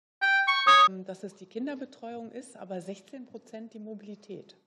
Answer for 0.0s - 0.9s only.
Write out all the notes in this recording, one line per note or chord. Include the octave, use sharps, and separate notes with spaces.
G5
C#6
C#5 D#6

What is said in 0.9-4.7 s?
dass es die Kinderbetreuung ist, aber 16 Prozent die Mobilität.